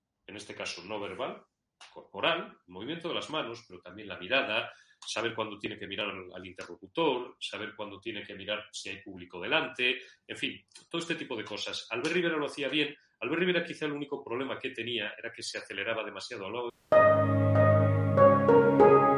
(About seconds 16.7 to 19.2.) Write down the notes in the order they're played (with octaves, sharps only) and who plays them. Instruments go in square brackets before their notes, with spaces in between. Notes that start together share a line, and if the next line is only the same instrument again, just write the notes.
[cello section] G#2 D#3 G#3 C#4 [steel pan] D#5
[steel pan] D#5
[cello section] C#3 G#3 C#4 [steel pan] C#5
[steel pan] A#4
G#4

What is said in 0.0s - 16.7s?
en este caso no verbal, corporal, movimiento de las manos, pero también la mirada, saber cuándo tiene que mirar al, interlocutor, saber cuándo tiene que mirar si hay público delante, en fin, todo este tipo de cosas. Albert Rivera lo hacía bien. Albert Rivera quizá el único problema que tenía era que se aceleraba demasiado, hablaba a